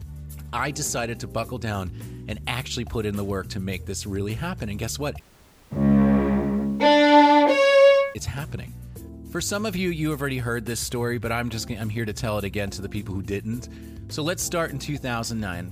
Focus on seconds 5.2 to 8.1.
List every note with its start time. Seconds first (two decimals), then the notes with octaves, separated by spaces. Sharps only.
5.73 C#2
6.82 D4
7.50 C#5